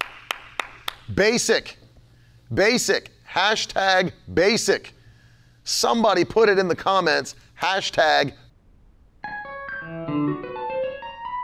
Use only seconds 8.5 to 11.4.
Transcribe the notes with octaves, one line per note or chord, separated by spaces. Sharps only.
G#5
C#5
G6
E3
D3
F#4
B4
A5
C5
C#5
A#5
B5